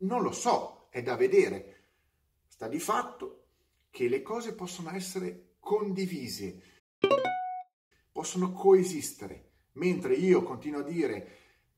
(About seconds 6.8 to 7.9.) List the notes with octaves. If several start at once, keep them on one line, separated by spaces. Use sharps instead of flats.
G4
C#5
C5
F#5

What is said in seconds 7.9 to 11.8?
possono coesistere, mentre io continuo a dire,